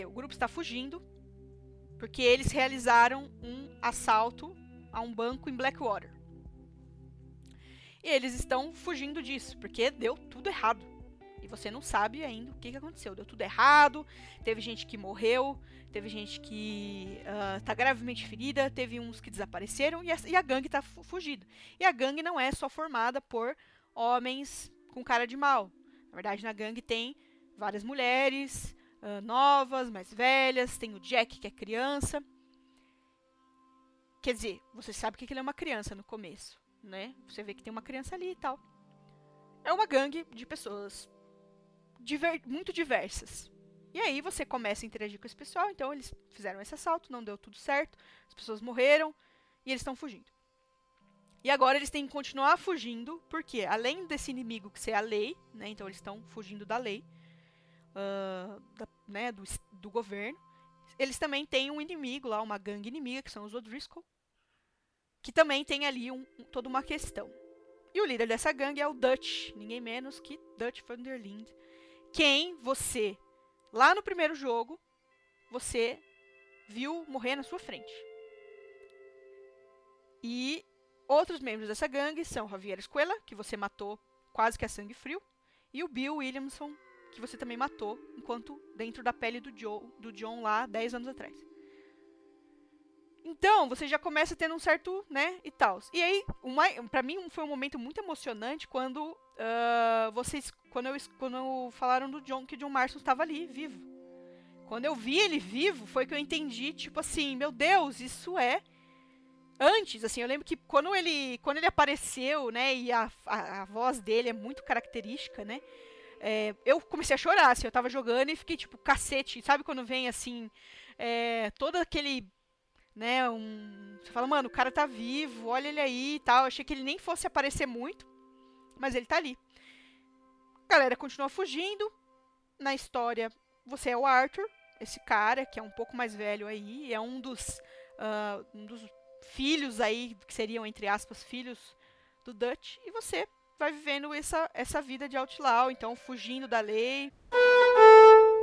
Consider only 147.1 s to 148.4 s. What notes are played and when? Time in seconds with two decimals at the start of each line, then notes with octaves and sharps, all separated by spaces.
147.34 B4
147.77 A4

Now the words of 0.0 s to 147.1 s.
O grupo está fugindo porque eles realizaram um assalto a um banco em Blackwater. E eles estão fugindo disso, porque deu tudo errado. E você não sabe ainda o que, que aconteceu. Deu tudo errado, teve gente que morreu, teve gente que está uh, gravemente ferida, teve uns que desapareceram e a, e a gangue está fugida. E a gangue não é só formada por homens com cara de mal. Na verdade, na gangue tem várias mulheres, uh, novas, mais velhas, tem o Jack, que é criança. Quer dizer, você sabe que ele é uma criança no começo, né? Você vê que tem uma criança ali e tal. É uma gangue de pessoas diver muito diversas. E aí você começa a interagir com esse pessoal, então eles fizeram esse assalto, não deu tudo certo, as pessoas morreram e eles estão fugindo. E agora eles têm que continuar fugindo, porque além desse inimigo que ser a lei, né, então eles estão fugindo da lei, uh, da, né, do, do governo, eles também têm um inimigo lá, uma gangue inimiga, que são os O'Driscoll, que também tem ali um, um, toda uma questão. E o líder dessa gangue é o Dutch, ninguém menos que Dutch van der Linde, quem você, lá no primeiro jogo, você viu morrer na sua frente. E outros membros dessa gangue são Javier Escuela, que você matou quase que a sangue frio, e o Bill Williamson, que você também matou enquanto dentro da pele do, Joe, do John lá 10 anos atrás. Então, você já começa tendo um certo, né, e tal. E aí, para mim foi um momento muito emocionante quando uh, vocês, quando, eu, quando falaram do John, que o John Marston estava ali, vivo. Quando eu vi ele vivo, foi que eu entendi, tipo assim, meu Deus, isso é antes, assim, eu lembro que quando ele, quando ele apareceu, né, e a, a, a voz dele é muito característica, né, é, eu comecei a chorar, assim, eu tava jogando e fiquei tipo, cacete, sabe quando vem, assim, é, todo aquele né? Um, você fala, mano, o cara tá vivo, olha ele aí e tal. Eu achei que ele nem fosse aparecer muito, mas ele tá ali. A galera continua fugindo. Na história, você é o Arthur, esse cara que é um pouco mais velho aí, é um dos, uh, um dos filhos aí, que seriam, entre aspas, filhos do Dutch, e você vai vivendo essa, essa vida de outlaw, então fugindo da lei,